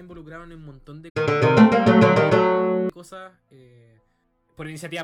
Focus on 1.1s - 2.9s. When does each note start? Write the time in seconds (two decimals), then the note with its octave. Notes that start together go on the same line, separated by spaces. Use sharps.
1.16 D#3
1.28 D3
1.42 C3 D#3
1.57 A3 C4
1.72 G3 A#3
1.86 F#3 A3
2.01 D3 F#3
2.16 D#3 G3
2.31 F#3 A3